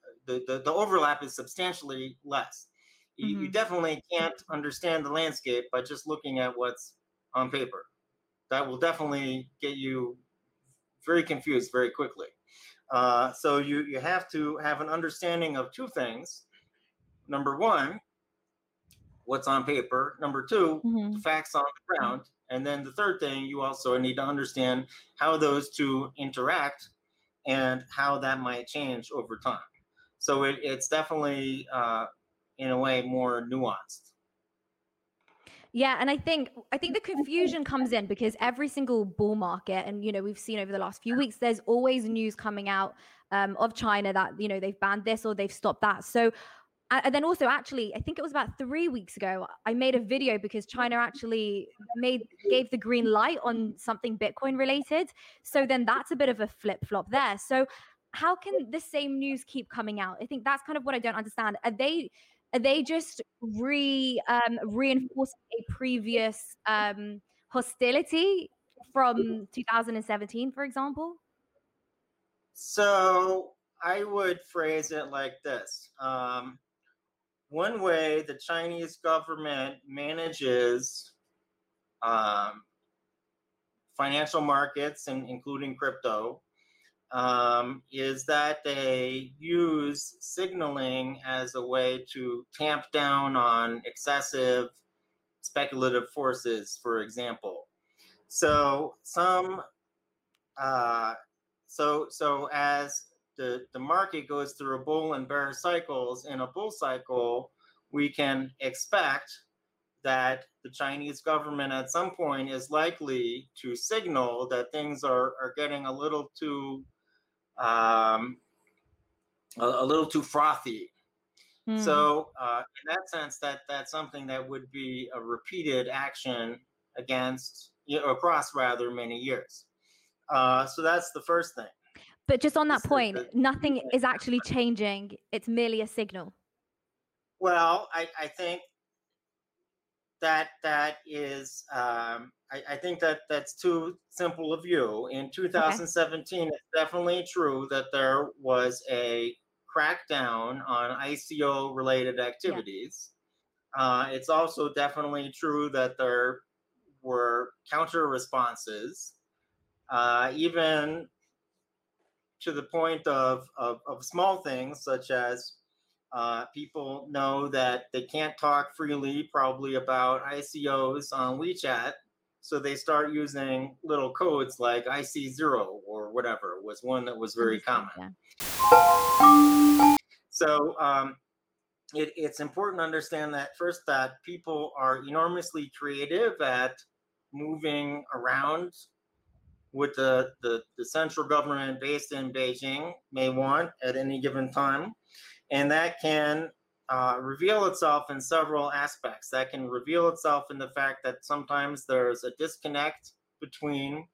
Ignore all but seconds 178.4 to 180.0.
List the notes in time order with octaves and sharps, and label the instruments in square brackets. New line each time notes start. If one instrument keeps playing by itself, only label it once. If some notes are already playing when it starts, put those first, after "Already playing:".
[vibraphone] G#5 C6
[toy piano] B4 G#5 A5 [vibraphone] F5
[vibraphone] C6
[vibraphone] D4 [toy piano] G5 D6
[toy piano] G#5 A5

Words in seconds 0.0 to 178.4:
the, the, the overlap is substantially less. You, mm-hmm. you definitely can't understand the landscape by just looking at what's on paper. That will definitely get you very confused very quickly uh, so you, you have to have an understanding of two things. Number one, what's on paper. Number 2 mm-hmm. the facts on the ground. And then the third thing, you also need to understand how those two interact and how that might change over time. So it, it's definitely, uh, in a way, more nuanced. Yeah, and I think I think the confusion comes in because every single bull market, and you know, we've seen over the last few weeks, there's always news coming out um, of China that you know they've banned this or they've stopped that. So and then also actually i think it was about three weeks ago i made a video because china actually made gave the green light on something bitcoin related. So then that's a bit of a flip-flop there. So how can the same news keep coming out? I think that's kind of what i don't understand. Are they are they just re um, reinforcing a previous um, hostility from 2017, for example? So I would phrase it like this. Um, one way the Chinese government manages um, financial markets and including crypto um, is that they use signaling as a way to tamp down on excessive speculative forces, for example. So some, uh, so so as the the market goes through a bull and bear cycles, in a bull cycle, we can expect that the Chinese government at some point is likely to signal that things are, are getting a little too um, a, a, little too frothy. Mm. So, uh, in that sense, that that's something that would be a repeated action against you know, across rather many years. Uh, so that's the first thing. But just on that point, the, nothing is actually changing. It's merely a signal. Well, I, I think that that is um, I, I, think that that's too simple of you. In 2017, okay. it's definitely true that there was a crackdown on ICO related activities. Yeah. Uh, it's also definitely true that there were counter responses, uh, even to the point of, of, of small things such as uh, people know that they can't talk freely, probably about ICOs on WeChat. So they start using little codes like IC0 or whatever was one that was very common. Yeah.